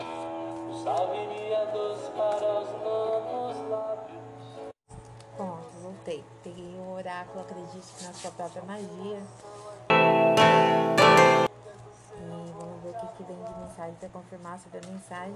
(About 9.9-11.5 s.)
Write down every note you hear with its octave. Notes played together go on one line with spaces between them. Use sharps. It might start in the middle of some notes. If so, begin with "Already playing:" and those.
Already playing: C3 E3 A3 E5
C3 E3 A3
C3 E3 A3 D5
C5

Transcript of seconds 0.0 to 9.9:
Salveria doce para os novos voltei. Peguei o oráculo, acredite na sua própria magia.